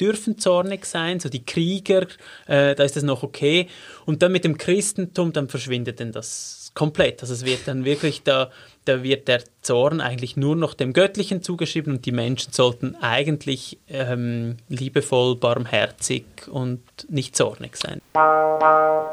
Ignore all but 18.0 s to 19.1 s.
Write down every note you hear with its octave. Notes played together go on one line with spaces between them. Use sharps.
D#3
D#3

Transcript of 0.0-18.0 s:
dürfen zornig sein, so die Krieger, äh, da ist das noch okay. Und dann mit dem Christentum, dann verschwindet denn das komplett. Also es wird dann wirklich da da wird der Zorn eigentlich nur noch dem Göttlichen zugeschrieben und die Menschen sollten eigentlich ähm, liebevoll, barmherzig und nicht zornig sein.